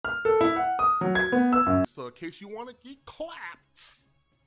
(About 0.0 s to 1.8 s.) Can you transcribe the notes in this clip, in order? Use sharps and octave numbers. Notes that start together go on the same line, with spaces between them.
F6
A4
E4
F#5
D#6
F#3
G#6
B3
E6
F#2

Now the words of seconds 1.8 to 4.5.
so in case you want to get clapped,